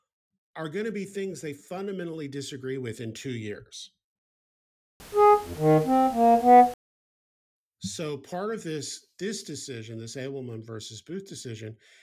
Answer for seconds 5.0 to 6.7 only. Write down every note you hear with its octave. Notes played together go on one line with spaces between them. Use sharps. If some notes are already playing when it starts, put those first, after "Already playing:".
G#4
F2
D#3
C4
A#3
B3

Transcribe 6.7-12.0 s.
So part of this this decision, this Ableman versus Booth decision,